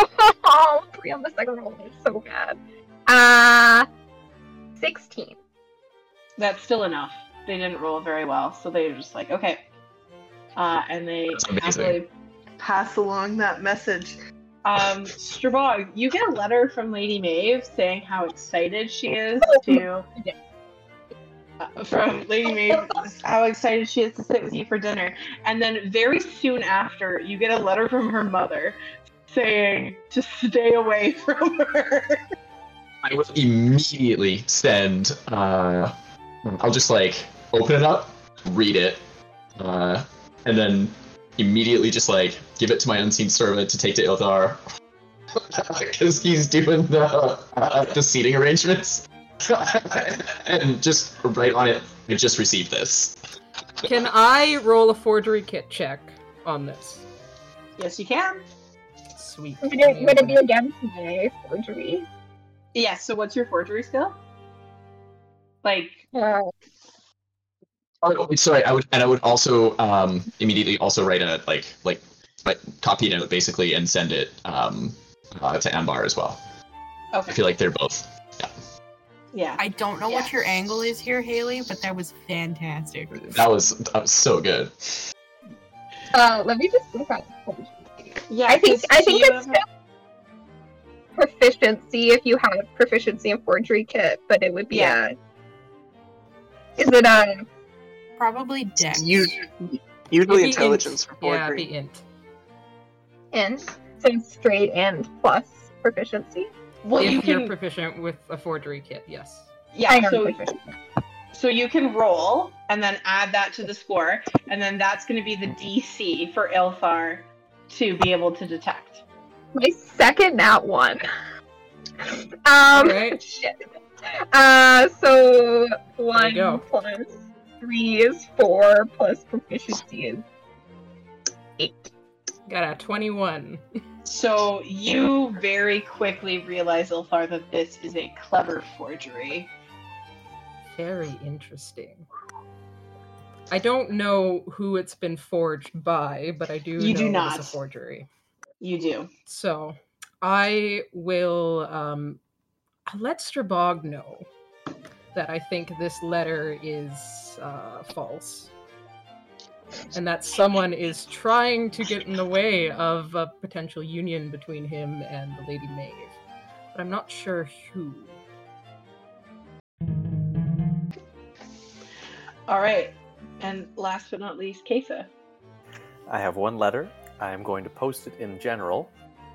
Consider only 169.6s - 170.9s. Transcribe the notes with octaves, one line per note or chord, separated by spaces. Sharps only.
E3
G#2 D#3
E3
D#3
D3 E3
E3
D#3 F3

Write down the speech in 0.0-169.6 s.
Oh, three on the second roll is so bad. Uh, sixteen. that's still enough. They didn't roll very well so they're just like okay. Uh, and they That's happily pass along that message. Um Strabog, you get a letter from Lady Maeve saying how excited she is to uh, from Lady Maeve how excited she is to sit with you for dinner. And then very soon after you get a letter from her mother saying to stay away from her I will immediately send. Uh, I'll just like open it up, read it, uh, and then immediately just like give it to my unseen servant to take to Ilthar because he's doing the uh, the seating arrangements, and just write on it. I just received this. Can I roll a forgery kit check on this? yes you can Sweet. Would it, would it be against my forgery? Yeah so what's your forgery skill like Uh, Oh, sorry, I would, and I would also um, immediately also write a like like like copy it out basically and send it um, uh, to Ambar as well. Okay. I feel like they're both. yeah Yeah. I don't know Yeah. what your angle is here, Haley, but that was fantastic. That was that was so good. uh, let me just look at yeah I think I think you it's have- proficiency if you have proficiency in forgery kit, but it would be Yeah. a. Is it a Probably Dex. You- It'd Usually intelligence int. for Yeah, forgery. be int. int? So straight and plus proficiency. well you if you're proficient with a forgery kit, yes. I yeah am so proficient. So you can roll and then add that to the score, and then that's going to be the DC for Ilthar to be able to detect. My second nat one. Um. Alright. Shit. Uh. So one plus three is four plus proficiency is eight. Got a 21. So you very quickly realize, Ilthar, that this is a clever forgery. Very interesting. I don't know who it's been forged by, but I do You know do it not. is a forgery. You do. So I will um, let Strabog know that I think this letter is uh, false. And that someone is trying to get in the way of a potential union between him and the Lady Maeve. But I'm not sure who.